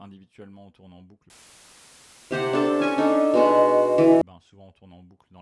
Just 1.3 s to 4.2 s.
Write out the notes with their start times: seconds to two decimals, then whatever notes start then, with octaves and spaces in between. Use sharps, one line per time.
2.31 C3 G4 C5 F#5
2.53 D4 A4 A5
2.80 C#4 G#5 C#6
2.98 D4 D#4 A4
3.34 B2 G#3 F#4
3.98 E3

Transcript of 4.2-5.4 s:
ben souvent on tourne en boucle dans